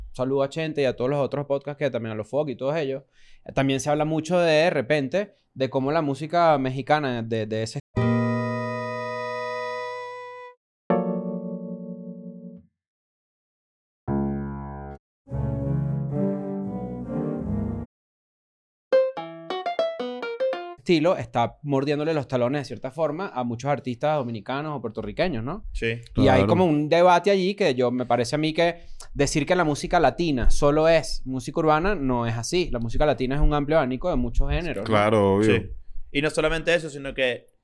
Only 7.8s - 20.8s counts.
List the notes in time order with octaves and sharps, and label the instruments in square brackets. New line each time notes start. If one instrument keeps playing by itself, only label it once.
[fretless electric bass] A#2 [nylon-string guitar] A#3 G4 [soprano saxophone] B4 [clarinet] D#5
[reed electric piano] F3 F#3 A#3 A4 C#5 D5
[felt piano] C#2
[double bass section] C#2 A#2 C#3 A3 C#4
C#3 E3 G#3
D3 G3
B1 B3
D3 D#3 G3 A#3 C4
G#1 D2 E3 G#3 A#3
[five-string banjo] C5
E3
F#4
F5
E5
B3
A#4
C5
F4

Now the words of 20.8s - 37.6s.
estilo está mordiéndole los talones de cierta forma a muchos artistas dominicanos o puertorriqueños, ¿no? Sí. Y hay como un debate allí que yo me parece a mí que decir que la música latina solo es música urbana no es así. La música latina es un amplio abanico de muchos géneros. ¿no? Claro, obvio. Sí. Y no solamente eso, sino que